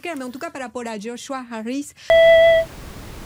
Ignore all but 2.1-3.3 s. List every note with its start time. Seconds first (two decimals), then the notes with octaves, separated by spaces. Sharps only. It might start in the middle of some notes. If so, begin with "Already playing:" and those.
Already playing: E5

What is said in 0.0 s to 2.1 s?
clair. Mais en tout cas, par rapport à Joshua Harris